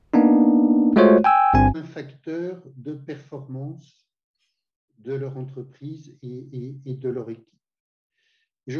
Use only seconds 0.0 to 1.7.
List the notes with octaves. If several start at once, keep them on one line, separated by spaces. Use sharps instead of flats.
A#3 B3 D4 D#4
G#3 A3 F4 F#4 C5 C#5
G5 G#5 E6
G1 G2 C4 G#5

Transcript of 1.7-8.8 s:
un facteur de performance de leur entreprise et, de leur équipe. je